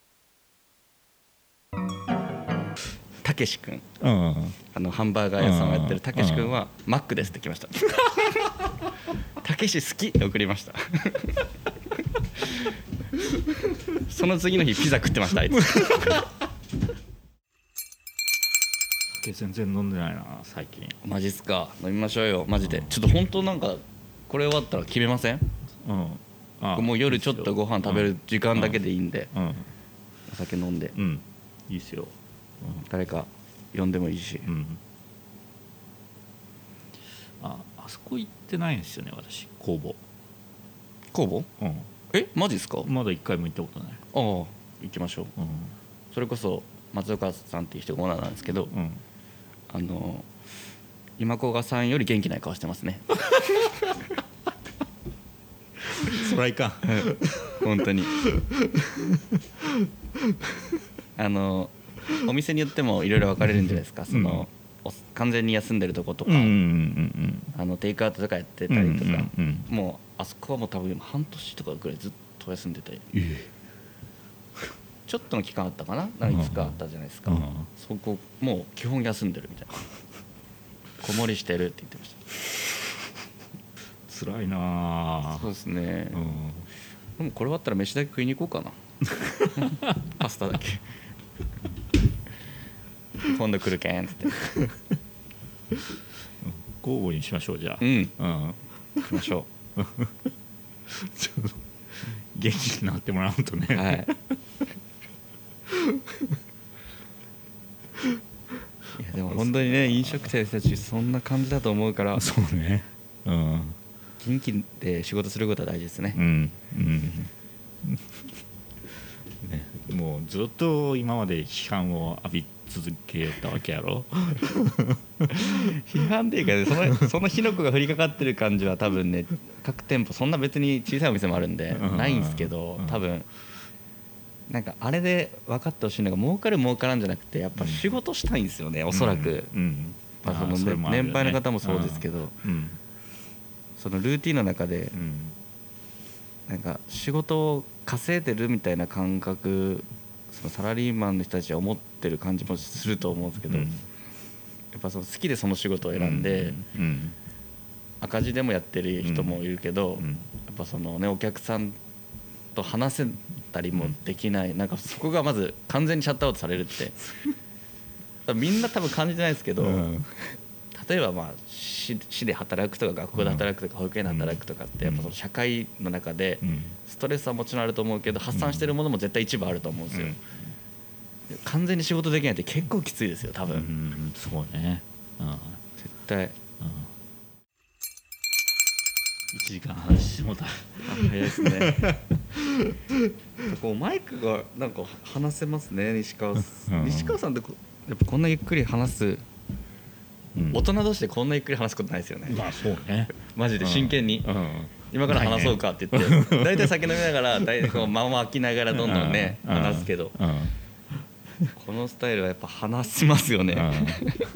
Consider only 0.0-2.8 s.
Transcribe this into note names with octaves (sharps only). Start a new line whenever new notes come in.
G2 F#3
C#6
C3 D#3 F#3 A#3 B3
A2 C3
G#2 D3 E3 F#3 A#3